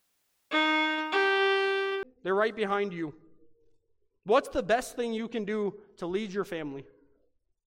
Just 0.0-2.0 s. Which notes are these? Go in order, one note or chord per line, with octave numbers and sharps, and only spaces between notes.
D#4
G4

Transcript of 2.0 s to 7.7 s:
they're right behind you. What's the best thing you can do to lead your family?